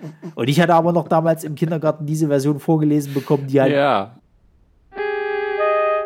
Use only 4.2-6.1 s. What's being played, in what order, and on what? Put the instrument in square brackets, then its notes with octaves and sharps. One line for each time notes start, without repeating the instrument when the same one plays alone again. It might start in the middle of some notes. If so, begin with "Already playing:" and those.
[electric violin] G4 G#4
[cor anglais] D#5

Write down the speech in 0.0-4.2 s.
Und ich hatte aber noch damals im Kindergarten diese Version vorgelesen bekommen, die halt Ja.